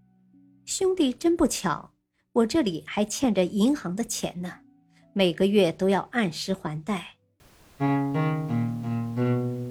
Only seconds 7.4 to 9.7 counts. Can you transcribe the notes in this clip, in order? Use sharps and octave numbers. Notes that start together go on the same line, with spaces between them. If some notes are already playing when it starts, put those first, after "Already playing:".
C#3
D#3
A#2
A#2
B2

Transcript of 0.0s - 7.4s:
兄弟，真不巧，我这里还欠着银行的钱呢，每个月都要按时还贷，